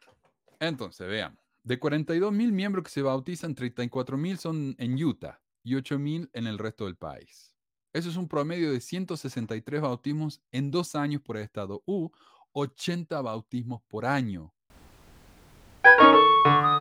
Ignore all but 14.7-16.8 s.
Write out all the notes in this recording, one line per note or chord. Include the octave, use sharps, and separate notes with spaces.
B4 G5 G#6
C#4 D#4 A#4 C#6
A4 C#6
D3
D#6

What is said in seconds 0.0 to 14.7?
entonces veamos. De 42 mil miembros que se bautizan, 34 mil son en Utah y 8 mil en el resto del país. Eso es un promedio de 163 bautismos en dos años por estado u 80 bautismos por año